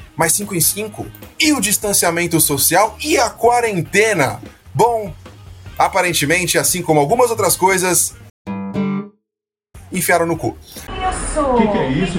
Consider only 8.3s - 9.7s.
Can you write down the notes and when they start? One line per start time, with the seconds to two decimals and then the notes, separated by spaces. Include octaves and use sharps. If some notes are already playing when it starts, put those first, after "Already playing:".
8.47 G2
8.74 D3 G3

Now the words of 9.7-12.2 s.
enfiaram no cu. O que, que é isso?